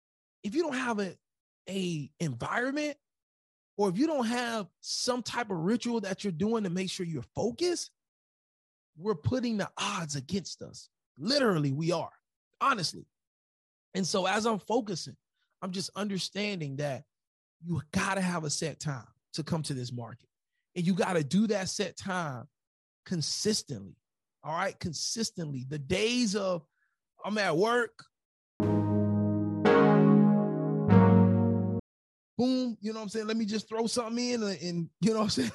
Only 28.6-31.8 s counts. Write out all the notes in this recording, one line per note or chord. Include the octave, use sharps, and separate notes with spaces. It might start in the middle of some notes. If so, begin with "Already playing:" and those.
Already playing: G#2 E3 G#3 D#4
D#3 G#3 C#4 F#4
G#2 F#3 A#3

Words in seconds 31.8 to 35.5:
boom, you know what I'm saying? Let me just throw something in and, and you know what I'm saying?